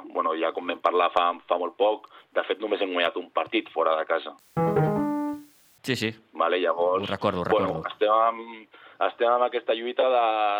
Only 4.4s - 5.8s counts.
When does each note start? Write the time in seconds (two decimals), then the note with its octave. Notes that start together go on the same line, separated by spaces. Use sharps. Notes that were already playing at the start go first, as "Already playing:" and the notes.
4.57 E3
4.66 G#3
4.76 D#3
4.86 G#3
4.96 D4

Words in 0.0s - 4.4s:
Bueno, ja com vam parlar fa, fa molt poc, de fet només hem guanyat un partit fora de casa.